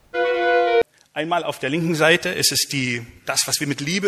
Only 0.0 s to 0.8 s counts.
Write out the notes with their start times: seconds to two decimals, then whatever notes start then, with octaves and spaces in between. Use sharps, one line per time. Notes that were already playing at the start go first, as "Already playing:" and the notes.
0.14 F4 B4
0.24 F#4
0.34 F4
0.40 B4
0.67 A#4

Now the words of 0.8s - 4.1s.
einmal auf der linken Seite ist es die, das, was wir mit Liebe